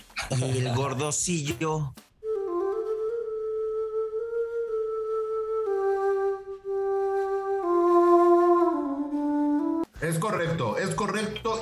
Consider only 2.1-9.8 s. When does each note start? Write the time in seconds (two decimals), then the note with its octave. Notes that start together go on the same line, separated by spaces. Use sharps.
2.23 A4
2.35 G4
2.48 F4
2.61 G4
2.73 A4
2.85 A4
2.96 A4
3.09 A#4
3.22 A4
4.19 A#4
4.68 A4
5.66 G4
6.65 G4
7.63 F4
8.61 E4
8.73 D4
8.86 C#4
8.98 D4
9.10 D4
9.59 E4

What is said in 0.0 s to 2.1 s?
y el gordocillo.